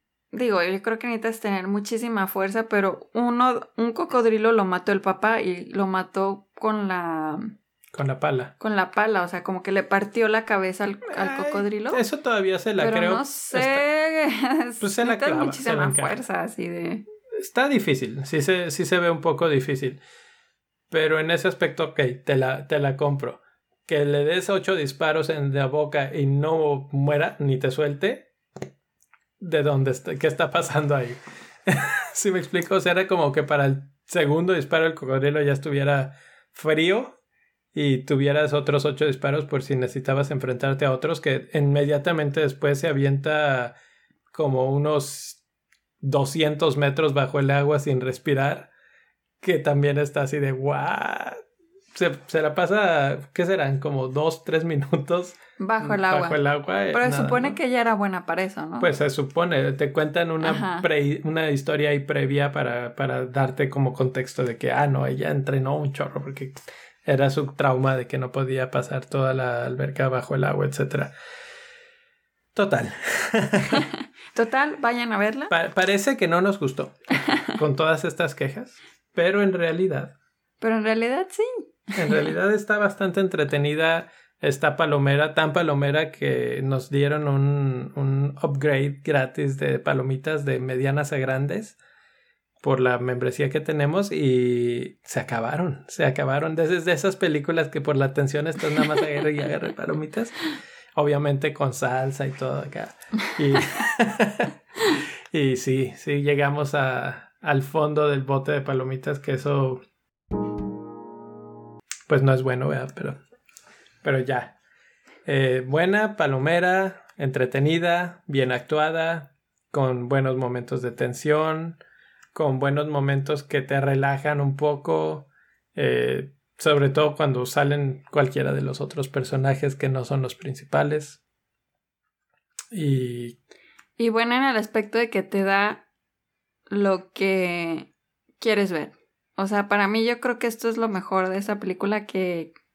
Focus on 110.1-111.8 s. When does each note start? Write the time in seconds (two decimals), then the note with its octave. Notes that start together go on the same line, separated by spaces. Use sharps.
110.31 A#2 G3 G#3 D#4
110.58 G3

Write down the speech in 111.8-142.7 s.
pues no es bueno, ¿verdad? Pero, pero ya. Eh, buena, palomera, entretenida, bien actuada, con buenos momentos de tensión, con buenos momentos que te relajan un poco, eh, sobre todo cuando salen cualquiera de los otros personajes que no son los principales. Y Y bueno, en el aspecto de que te da lo que quieres ver. O sea, para mí yo creo que esto es lo mejor de esa película que,